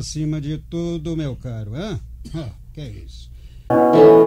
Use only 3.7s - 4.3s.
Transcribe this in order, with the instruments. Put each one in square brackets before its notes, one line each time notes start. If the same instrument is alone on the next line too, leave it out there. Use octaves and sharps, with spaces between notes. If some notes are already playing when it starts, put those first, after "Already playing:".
Already playing: [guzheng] B2 [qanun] C#4 E4
[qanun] E3 A3 C#4